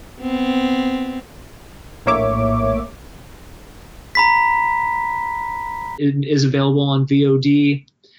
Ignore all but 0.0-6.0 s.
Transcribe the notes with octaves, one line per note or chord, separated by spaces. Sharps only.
B3 C4
A#1 A2 A#3 C#5 E5 D6
A#5 B5 B6